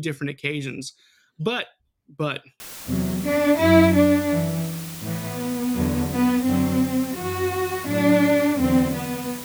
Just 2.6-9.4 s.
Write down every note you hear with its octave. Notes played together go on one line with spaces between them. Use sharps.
E2 C3 F#3
D4
F#2 F#3 E4
D4
F#2 E3
A2 E3 B3
E2 D3 F#3
B3
F#2 D3 F#3 C4
F#2 E3 F#4
A2 F#3 D4
E2 D3 F#3 C4
B3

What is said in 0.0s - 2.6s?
different occasions but but